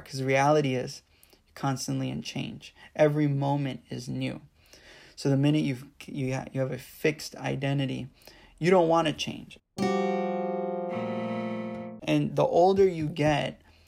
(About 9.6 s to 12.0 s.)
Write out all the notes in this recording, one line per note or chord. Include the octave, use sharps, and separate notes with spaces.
F3 G3 F#4 G4
A#2 A3